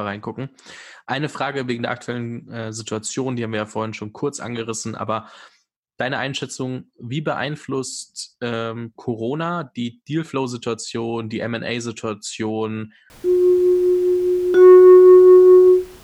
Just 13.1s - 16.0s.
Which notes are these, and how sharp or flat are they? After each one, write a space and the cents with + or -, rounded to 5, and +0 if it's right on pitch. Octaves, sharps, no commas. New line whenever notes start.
F#4 -45
F#4 -15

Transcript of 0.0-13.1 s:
reingucken. Eine Frage wegen der aktuellen äh, Situation, die haben wir ja vorhin schon kurz angerissen, aber deine Einschätzung, wie beeinflusst ähm, Corona die Dealflow-Situation, die M&A-Situation?